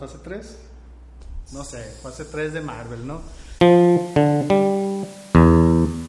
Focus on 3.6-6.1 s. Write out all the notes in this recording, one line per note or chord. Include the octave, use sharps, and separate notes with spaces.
F3
D3
G3
E2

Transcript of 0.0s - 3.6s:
¿Fase 3? No sé, fase 3 de Marvel, ¿no?